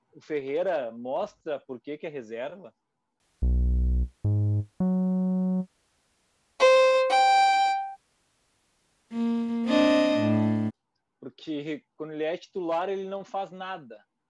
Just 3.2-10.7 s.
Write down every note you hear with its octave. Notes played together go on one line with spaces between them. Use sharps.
B1
G#2
F#3
C5
G5
A#3
C4 D4 D#5
A2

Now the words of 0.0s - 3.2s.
o Ferreira mostra por que, que é reserva,